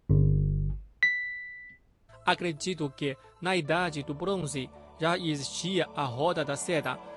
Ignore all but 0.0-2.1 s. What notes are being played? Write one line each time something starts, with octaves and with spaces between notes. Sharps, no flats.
G1
B6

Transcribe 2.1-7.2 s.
acredito que, na Idade do Bronze, já existia a Roda da Seda,